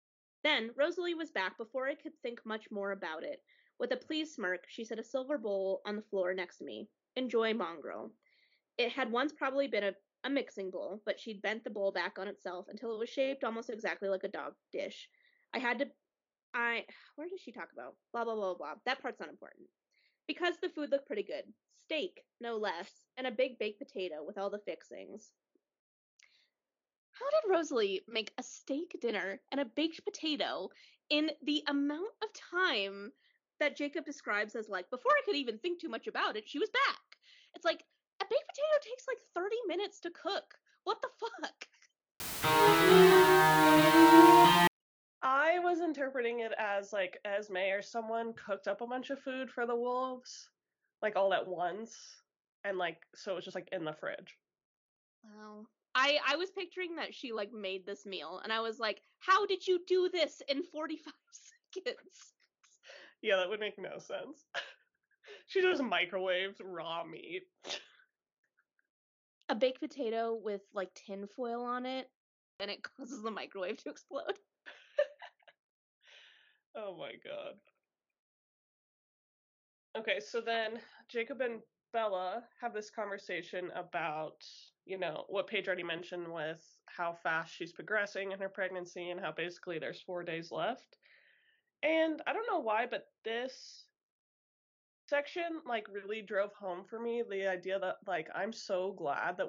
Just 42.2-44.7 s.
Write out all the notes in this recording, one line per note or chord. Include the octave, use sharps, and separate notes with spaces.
D#3 G#4
E3
F#4
F3
D#3
D#4
D#3 E4
F4
F3